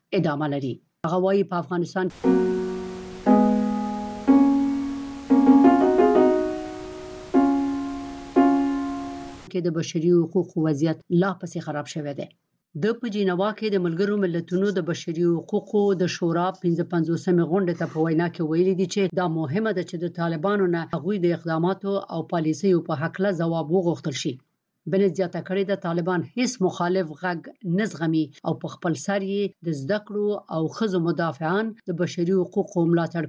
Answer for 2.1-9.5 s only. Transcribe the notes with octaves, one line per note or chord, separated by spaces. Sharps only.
F#3 A#3
G#3 B3
A#3 C#4
A#3 C#4
A#3 C#4
C#4 F4
D#4 F#4
F4 G#4
D#4 F#4
C#4 F4
C#4 F4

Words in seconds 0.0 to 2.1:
ادامه لري. هغه وایي په افغانستان